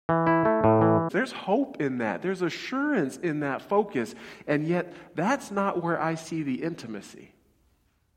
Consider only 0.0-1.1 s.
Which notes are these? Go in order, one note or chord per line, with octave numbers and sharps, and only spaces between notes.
E3
E4
A3
A2
E3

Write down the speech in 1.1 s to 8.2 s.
There's hope in that, there's assurance in that focus. And yet, that's not where I see the intimacy.